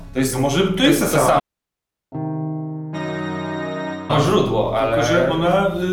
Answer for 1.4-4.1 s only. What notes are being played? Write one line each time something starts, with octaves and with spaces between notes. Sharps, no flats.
C3 D#3
F#2 D#4 A#6